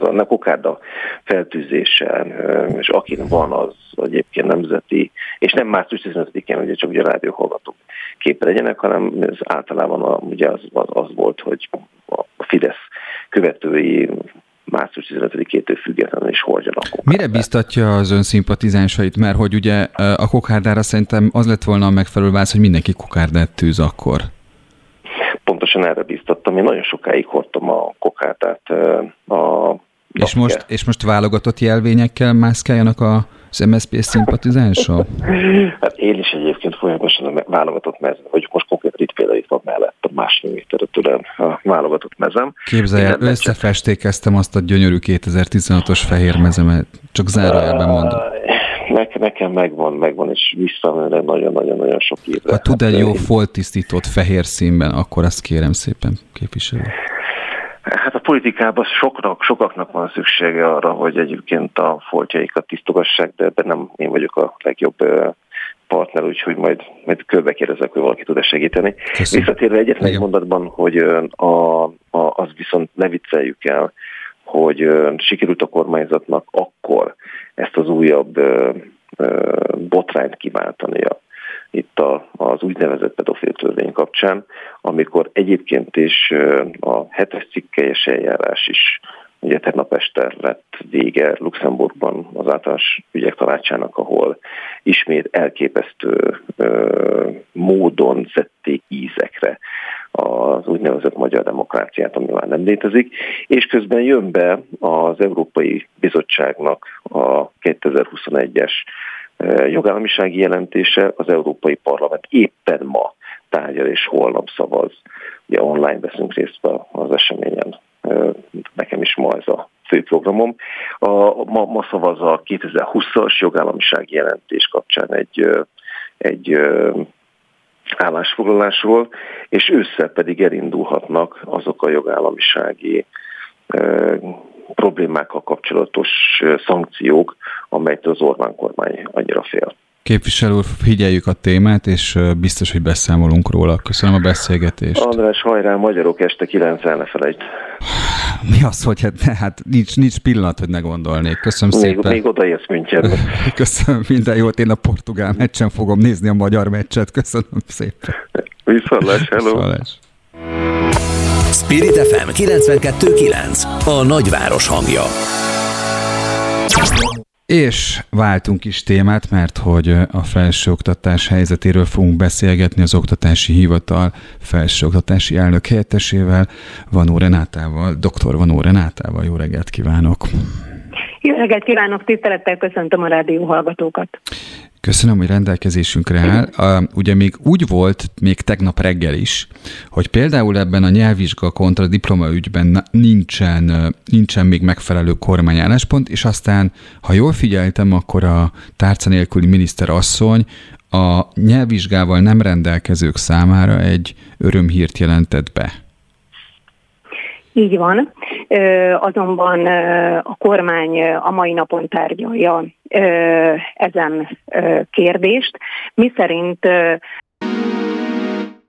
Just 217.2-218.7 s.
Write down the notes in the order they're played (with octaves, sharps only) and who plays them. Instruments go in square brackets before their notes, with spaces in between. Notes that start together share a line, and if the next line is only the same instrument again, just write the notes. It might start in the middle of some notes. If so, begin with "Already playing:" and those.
[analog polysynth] G#3 A#3 B3 D#4 F#4 A#4